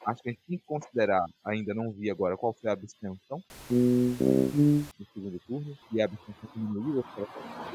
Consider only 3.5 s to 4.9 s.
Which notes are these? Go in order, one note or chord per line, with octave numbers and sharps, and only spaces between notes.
B2
C2
D3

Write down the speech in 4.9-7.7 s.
no segundo turno e a abstenção diminuiu.